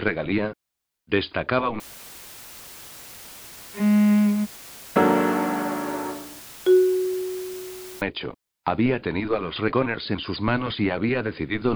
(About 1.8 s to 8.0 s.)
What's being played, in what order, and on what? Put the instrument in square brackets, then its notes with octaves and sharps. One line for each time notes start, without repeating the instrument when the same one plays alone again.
[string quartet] G#3
[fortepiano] G#1 F#3 A#3 D4 A4 E6
[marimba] F#4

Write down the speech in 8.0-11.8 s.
hecho. Había tenido a los Reconers en sus manos y había decidido